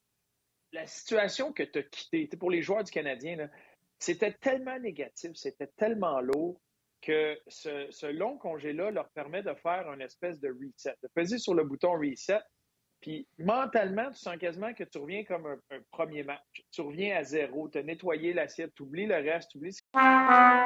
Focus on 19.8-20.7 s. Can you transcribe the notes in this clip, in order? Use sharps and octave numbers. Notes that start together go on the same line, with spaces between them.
C4
B3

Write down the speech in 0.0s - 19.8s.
la situation que tu as quittée, pour les joueurs du Canadien, c'était tellement négatif, c'était tellement lourd que ce, long congé-là leur permet de faire une espèce de reset, de peser sur le bouton reset. Puis mentalement, tu sens quasiment que tu reviens comme un, premier match. Tu reviens à zéro, tu as nettoyé l'assiette, tu oublies le reste, tu oublies ce